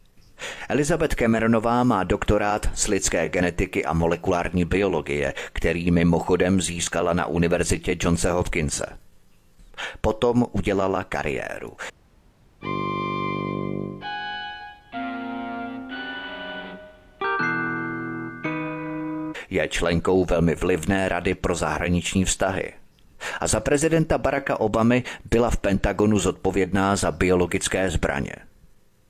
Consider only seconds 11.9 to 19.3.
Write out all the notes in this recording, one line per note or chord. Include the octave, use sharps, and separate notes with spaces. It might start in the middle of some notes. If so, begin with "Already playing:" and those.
G1 C6 D6
F#5 G#5
A#2 C4 F5
F#2 G3 F#6
D#5
G4 A#4 D6 G6
B2 E3 A4 F#6 C7
D#3 D#4 B4 C#7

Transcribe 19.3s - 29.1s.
Je členkou velmi vlivné rady pro zahraniční vztahy. A za prezidenta Baracka Obamy byla v Pentagonu zodpovědná za biologické zbraně.